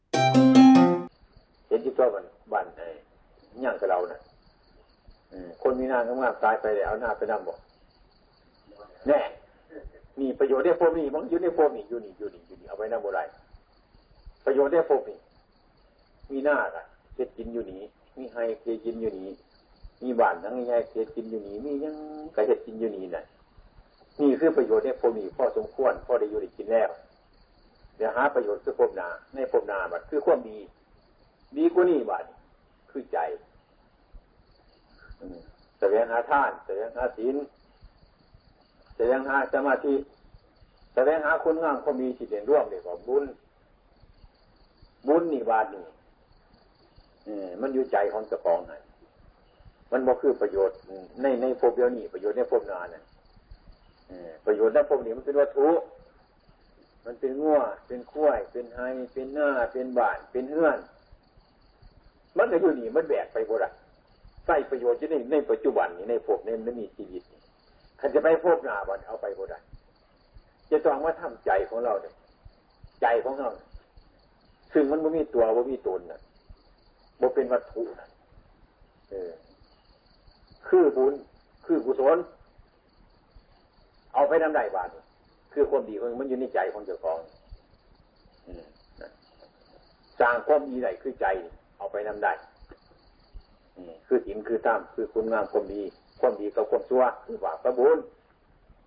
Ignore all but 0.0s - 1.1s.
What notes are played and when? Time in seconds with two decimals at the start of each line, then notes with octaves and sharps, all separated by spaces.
0.13 C3 G5
0.34 C4
0.55 C4 G#5
0.75 F3